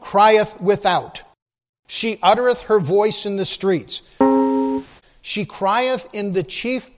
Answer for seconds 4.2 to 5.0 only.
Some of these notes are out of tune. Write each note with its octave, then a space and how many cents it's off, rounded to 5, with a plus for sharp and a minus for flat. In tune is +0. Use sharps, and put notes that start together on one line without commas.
C4 +35 G#4 +0 A#5 +0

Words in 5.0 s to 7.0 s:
She crieth in the chief